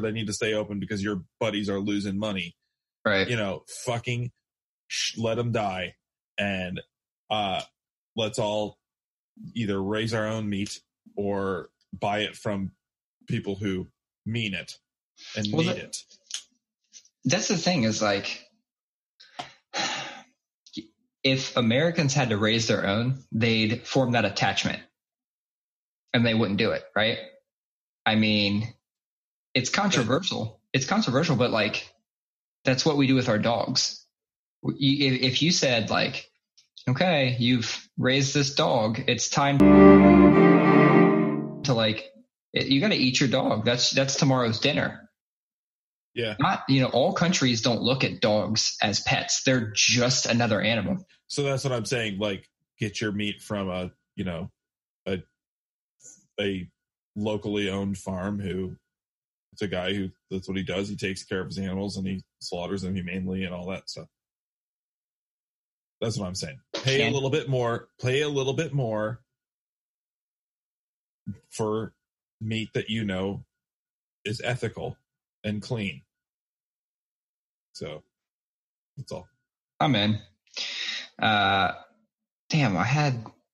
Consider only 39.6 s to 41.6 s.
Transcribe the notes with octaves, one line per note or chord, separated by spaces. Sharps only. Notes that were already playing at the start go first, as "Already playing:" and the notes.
Already playing: D2 D3 G3 D4
G4
F4
D3 F3 A3 D#4 G4
G4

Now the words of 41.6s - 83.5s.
to like, you got to eat your dog. That's that's tomorrow's dinner. Yeah. Not you know, all countries don't look at dogs as pets. They're just another animal. So that's what I'm saying. Like, get your meat from a you know a a locally owned farm who it's a guy who that's what he does. He takes care of his animals and he slaughters them humanely and all that stuff. That's what I'm saying. Pay a little bit more. Pay a little bit more for meat that you know is ethical and clean. So that's all. I'm in. Uh, damn, I had.